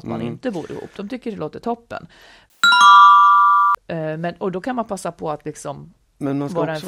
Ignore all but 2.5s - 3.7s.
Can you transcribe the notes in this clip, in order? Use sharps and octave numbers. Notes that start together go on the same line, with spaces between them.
F6
B5
D6